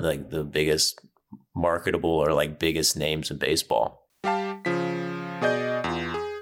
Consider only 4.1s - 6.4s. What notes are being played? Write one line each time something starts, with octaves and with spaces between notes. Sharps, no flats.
G3 G4 F5 A5
C#3 F3 B6
B2 G#4 D5 D#5 G6
E2 F4
G#4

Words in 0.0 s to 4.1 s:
like the biggest marketable or like biggest names in baseball.